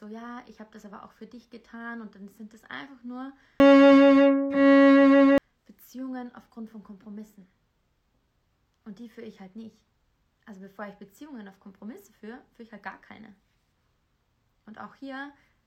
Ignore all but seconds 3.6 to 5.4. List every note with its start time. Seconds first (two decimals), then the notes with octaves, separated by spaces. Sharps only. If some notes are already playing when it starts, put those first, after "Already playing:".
Already playing: C#4
4.55 C#4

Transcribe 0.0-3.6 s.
so, ja, ich habe das aber auch für dich getan und dann sind das einfach nur